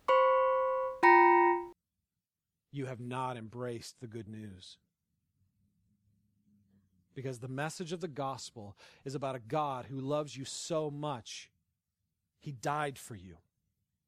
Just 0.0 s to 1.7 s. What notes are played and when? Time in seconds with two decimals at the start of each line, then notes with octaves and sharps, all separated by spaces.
0.08 C5 B5 C#6
1.03 F4 G5 A#5 B5 A#6 C#7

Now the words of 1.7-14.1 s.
You have not embraced the good news. Because the message of the gospel is about a God who loves you so much, he died for you.